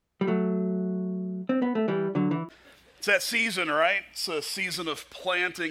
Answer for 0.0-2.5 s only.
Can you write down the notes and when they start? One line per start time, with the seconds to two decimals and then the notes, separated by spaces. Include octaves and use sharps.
0.21 G3
0.27 F#3 A3
1.49 C4
1.62 B3
1.75 A3
1.88 E3 G3
2.15 D3 F#3
2.31 E3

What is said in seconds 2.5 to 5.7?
it's that season, right? It's a season of planting.